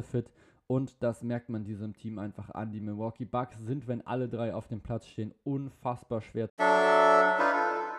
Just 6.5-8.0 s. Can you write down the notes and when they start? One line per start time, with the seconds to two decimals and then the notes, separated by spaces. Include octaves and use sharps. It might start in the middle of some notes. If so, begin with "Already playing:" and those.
6.59 F#3 D4 A4 E5
7.39 D4 D#4 F4 B4
7.53 A4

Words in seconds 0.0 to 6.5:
fit. Und das merkt man diesem Team einfach an. Die Milwaukee Bucks sind, wenn alle drei auf dem Platz stehen, unfassbar schwer